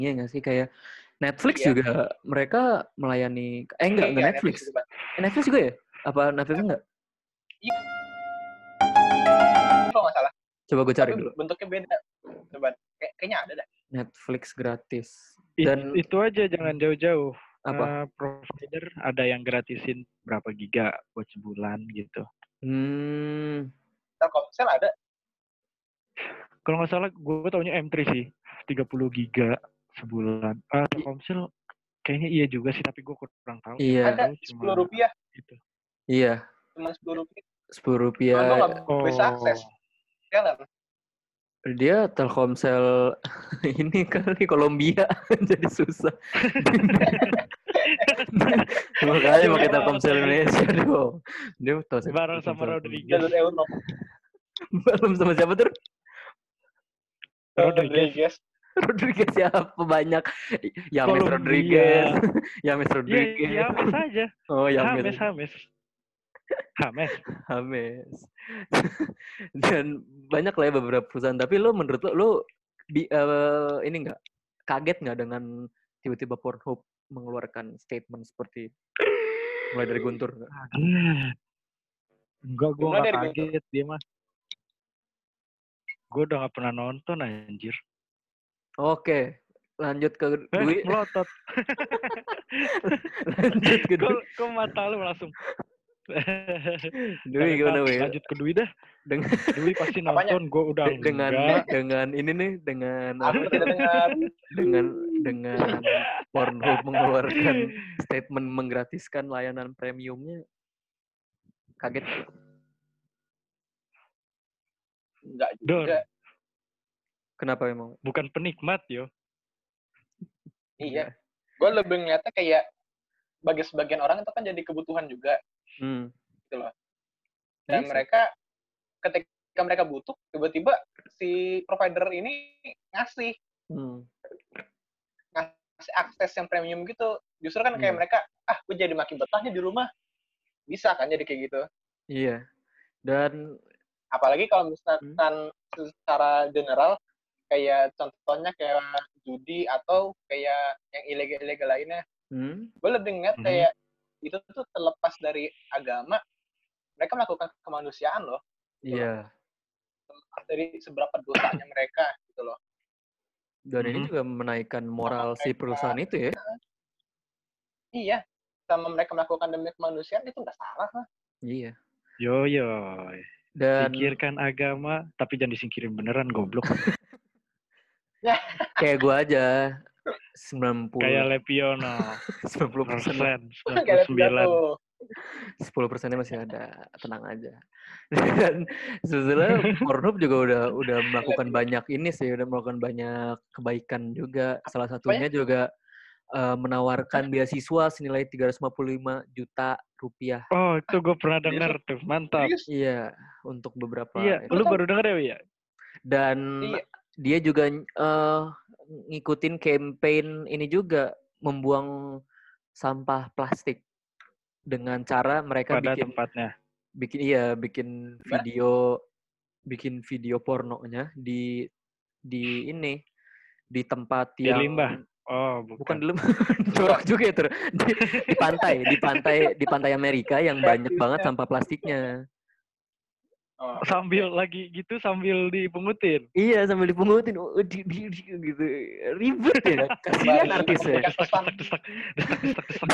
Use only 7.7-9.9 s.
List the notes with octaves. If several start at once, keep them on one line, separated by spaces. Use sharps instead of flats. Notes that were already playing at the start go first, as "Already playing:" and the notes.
Already playing: F5
G5
G#5
G5
E5
F5
G5
G5